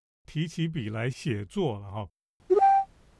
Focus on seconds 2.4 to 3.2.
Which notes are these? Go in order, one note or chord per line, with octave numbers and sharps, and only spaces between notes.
F#4
G#4
G5